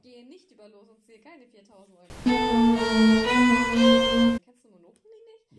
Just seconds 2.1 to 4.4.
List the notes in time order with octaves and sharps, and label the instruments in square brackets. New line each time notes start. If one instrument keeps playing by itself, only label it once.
[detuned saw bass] B3 [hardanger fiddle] A4
[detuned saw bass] A#3
[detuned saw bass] A3 [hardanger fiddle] A#4
[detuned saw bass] B3 [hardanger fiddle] B4
[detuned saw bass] A#3
[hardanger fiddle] C5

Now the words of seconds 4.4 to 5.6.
Kennst du Monopoly nicht?